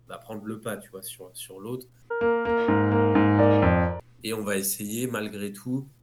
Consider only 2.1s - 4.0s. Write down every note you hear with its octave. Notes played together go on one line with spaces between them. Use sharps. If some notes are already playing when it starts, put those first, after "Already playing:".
Already playing: A#4
A#3
A#3
G#2
A#3
G#2
A#3 D5
F2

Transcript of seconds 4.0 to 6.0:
Et on va essayer, malgré tout,